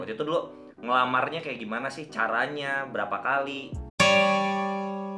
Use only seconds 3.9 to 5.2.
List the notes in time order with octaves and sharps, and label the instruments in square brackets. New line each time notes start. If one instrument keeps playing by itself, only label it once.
[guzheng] G3 C#5 D5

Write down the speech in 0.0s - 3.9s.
Waktu itu dulu ngelamarnya kayak gimana sih caranya, berapa kali?